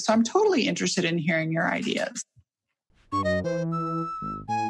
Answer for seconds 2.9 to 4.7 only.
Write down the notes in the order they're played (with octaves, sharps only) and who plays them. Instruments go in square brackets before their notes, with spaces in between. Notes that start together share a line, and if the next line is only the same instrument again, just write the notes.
[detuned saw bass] G2 [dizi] C#6
[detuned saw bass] F#2 [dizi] D#5
[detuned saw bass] E3 [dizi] C5
[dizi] E6
[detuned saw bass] G#1
[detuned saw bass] A2 [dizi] G#5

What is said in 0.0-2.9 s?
So I'm totally interested in hearing your ideas.